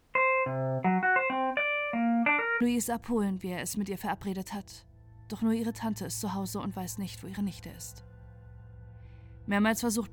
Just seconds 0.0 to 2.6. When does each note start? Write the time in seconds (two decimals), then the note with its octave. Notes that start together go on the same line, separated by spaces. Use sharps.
0.15 C5
0.46 C3
0.84 F#3
1.03 F#4
1.16 C5
1.30 C4
1.57 D5
1.93 A#3
2.26 D4
2.39 A#4